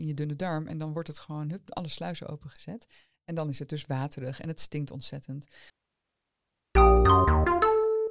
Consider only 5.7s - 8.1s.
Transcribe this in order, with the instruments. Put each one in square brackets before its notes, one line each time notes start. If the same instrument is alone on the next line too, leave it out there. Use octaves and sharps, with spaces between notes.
[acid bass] A#1 [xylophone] G4 G5 D#6
[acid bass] F#2 [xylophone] C6 D#6
[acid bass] D#2
F4
[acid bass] A4 [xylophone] E6